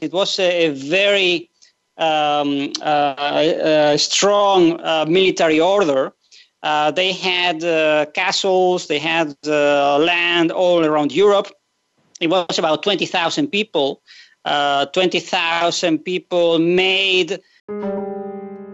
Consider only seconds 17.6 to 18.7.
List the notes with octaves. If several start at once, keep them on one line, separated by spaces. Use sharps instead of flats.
G#3
G3
G3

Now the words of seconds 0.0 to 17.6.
It was a, very um, uh, strong military order. they had castles, they had land all around Europe. It was about 20,000 people. 20,000 people made